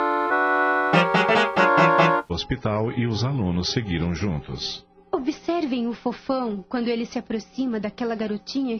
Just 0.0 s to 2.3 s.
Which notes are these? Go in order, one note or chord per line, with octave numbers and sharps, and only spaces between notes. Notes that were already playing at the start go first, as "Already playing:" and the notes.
Already playing: D4 F4 A4
D4 F#4 B4 E5
F3 G3 G4 A#4 C#5
F#3 G#3
A3
G#3 A#3
F#3 G#3 D4 F4 A#4 C#5
E3 F#3
E3 F#3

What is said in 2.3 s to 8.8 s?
hospital e os alunos seguiram juntos. Observem o fofão quando ele se aproxima daquela garotinha